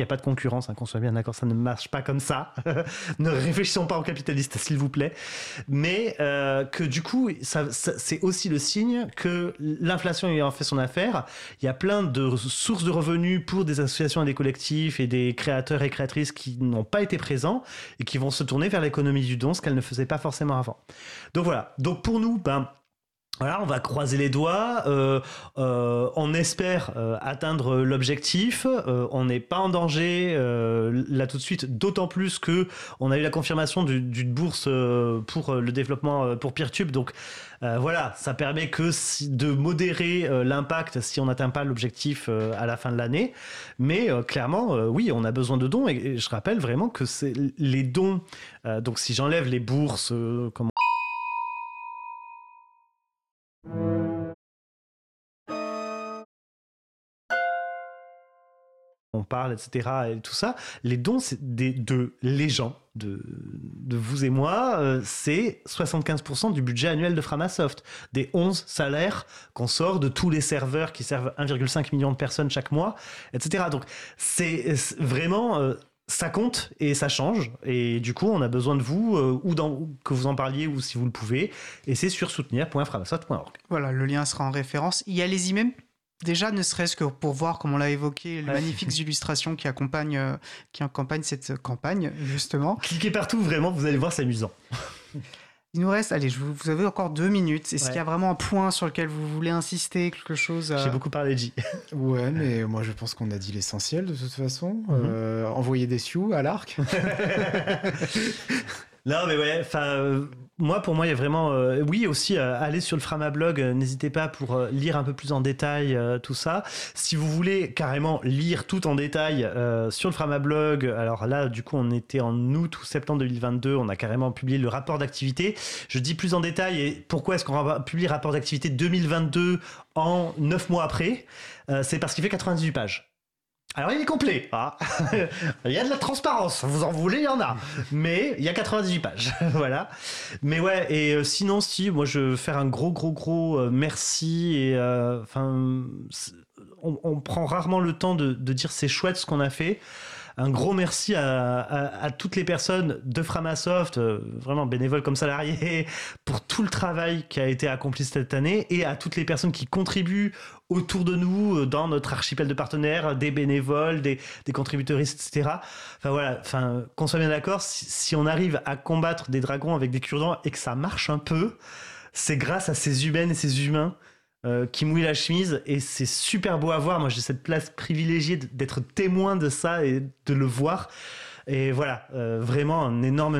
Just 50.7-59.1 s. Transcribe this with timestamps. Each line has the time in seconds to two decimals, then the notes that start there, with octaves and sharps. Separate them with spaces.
50.77 A#5 B5 D#7
53.67 G#2 E3
55.49 A3 D#4 C#5 D#5 D#6
57.30 C5 F5 F#6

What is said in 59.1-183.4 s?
on parle, etc. et tout ça, les dons c'est des, de les gens. De, de vous et moi, c'est 75% du budget annuel de Framasoft. Des 11 salaires qu'on sort de tous les serveurs qui servent 1,5 million de personnes chaque mois, etc. Donc c'est vraiment ça compte et ça change. Et du coup, on a besoin de vous, euh, ou dans, que vous en parliez, ou si vous le pouvez. Et c'est sur soutenir.framasoft.org. Voilà, le lien sera en référence. Y allez-y même. Déjà, ne serait-ce que pour voir, comme on l'a évoqué, les Ouais. magnifiques illustrations qui accompagnent, euh, qui accompagnent cette campagne, justement. Cliquez partout, vraiment, vous allez voir, c'est amusant. Il nous reste, allez, je vous, vous avez encore deux minutes. Est-ce Ouais. qu'il y a vraiment un point sur lequel vous voulez insister, quelque chose euh, J'ai beaucoup parlé de J. Ouais, mais moi je pense qu'on a dit l'essentiel de toute façon. Mhm. Euh, envoyer des sioux à l'arc. Non, mais ouais, enfin, euh, moi, pour moi, il y a vraiment. euh, oui, aussi, euh, allez sur le Framablog, euh, n'hésitez pas pour euh, lire un peu plus en détail euh, tout ça. Si vous voulez carrément lire tout en détail euh, sur le Framablog, alors là, du coup, on était en août ou septembre 2022, on a carrément publié le rapport d'activité. Je dis plus en détail, et pourquoi est-ce qu'on va publier le rapport d'activité 2022 en 9 mois après C'est parce qu'il fait 98 pages. Alors il est complet, hein. il y a de la transparence, vous en voulez, il y en a, mais il y a 98 pages, voilà. Mais ouais, et euh, sinon si, moi je veux faire un gros gros gros euh, merci et euh, enfin, on, prend rarement le temps de dire c'est chouette ce qu'on a fait. Un gros merci à, toutes les personnes de Framasoft, euh, vraiment bénévoles comme salariés, pour tout le travail qui a été accompli cette année et à toutes les personnes qui contribuent autour de nous, euh, dans notre archipel de partenaires, des bénévoles, des, des contributeuristes, etc. Enfin voilà, enfin, qu'on soit bien d'accord, si, si on arrive à combattre des dragons avec des cure-dents et que ça marche un peu, c'est grâce à ces humaines et ces humains euh, qui mouillent la chemise et c'est super beau à voir. Moi, j'ai cette place privilégiée d'être témoin de ça et de le voir. Et voilà, euh, vraiment un énorme